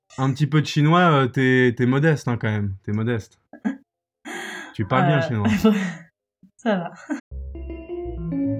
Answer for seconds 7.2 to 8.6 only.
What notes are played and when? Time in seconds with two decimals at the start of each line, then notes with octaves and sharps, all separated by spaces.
7.31 C2
7.55 E4
7.70 E4
7.89 F4
8.05 A#1
8.17 E3
8.32 C#4
8.45 A2